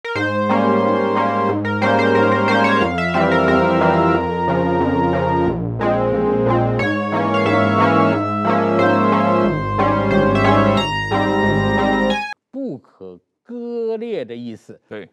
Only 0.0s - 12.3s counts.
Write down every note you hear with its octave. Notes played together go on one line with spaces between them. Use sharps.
A#4
G#2 C5
G3 A#3 C#4
G#2
G3 A#3 C#4
G#2
A#4
G3 A#3 C#4 C5
C5
G#2 A#4
A#4
G3 A#3 C#4 C5
C#5
F2 F5
E5
E3 G3 C4 E5
A#4
F2 A#4
E3 G3 C4
F2
C#3 F3
F2
C#3 F3
A#1
A#2 G#3 C4
A#1
A#2 G#3 C4
G#2 C#5
E3 A#3 C#4
F5
G#2 E5
E3 A#3 C#4
G#2
F3 A#3 C#4
G#2 C5
F3 A#3 C#4
G#1
G#2 G3 C#4
G#1 C5
E5
G#2 G3 C#4 C#5
G#1 A#5
G#2 G3 C4
G#1
G#2 G3 C4
G#5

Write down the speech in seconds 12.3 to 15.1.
不可割裂的意思。对。